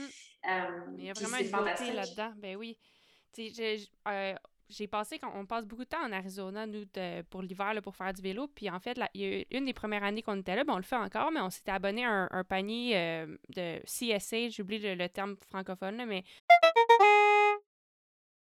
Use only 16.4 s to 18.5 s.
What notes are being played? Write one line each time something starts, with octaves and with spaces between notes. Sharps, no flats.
F5
E5
A#4
A#4
G4
G#4